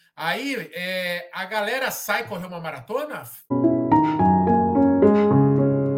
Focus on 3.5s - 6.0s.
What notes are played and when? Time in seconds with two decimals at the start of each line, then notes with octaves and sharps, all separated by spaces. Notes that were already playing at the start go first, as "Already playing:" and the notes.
Already playing: B2 G#3 C#4 B5
3.64 E4
3.91 D#3 A#5
4.19 F#2 G#5
4.47 A#3 G#5
4.75 C#4
5.02 G#3
5.31 C#3
5.58 C#4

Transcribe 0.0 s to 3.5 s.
Aí é, a galera sai correr uma maratona